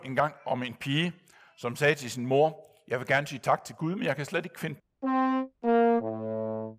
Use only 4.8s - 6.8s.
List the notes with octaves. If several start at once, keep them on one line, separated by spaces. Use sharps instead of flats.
C4
A#3
A2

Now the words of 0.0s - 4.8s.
engang om en pige, som sagde til sin mor, jeg vil gerne sige tak til Gud, men jeg kan slet ikke finde